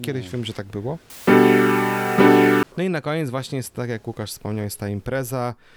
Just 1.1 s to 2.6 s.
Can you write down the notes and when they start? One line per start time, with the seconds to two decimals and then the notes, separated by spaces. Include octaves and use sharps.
1.27 B2 G3 B3 D4 A4
2.18 B2 G3 B3 D4 A4